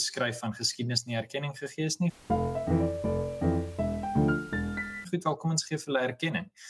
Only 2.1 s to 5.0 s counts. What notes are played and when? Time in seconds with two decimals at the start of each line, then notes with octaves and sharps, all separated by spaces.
2.30 F1 F5
2.55 E5
2.67 F2 E3
2.80 D5
3.04 F1 D5
3.41 F2 E3
3.78 E1 E5
4.03 G5
4.15 D2 D3 F3
4.28 F6
4.52 E1 A6
4.77 B6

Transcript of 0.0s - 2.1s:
skryf van geskiedenis nie erkenning gegee is nie.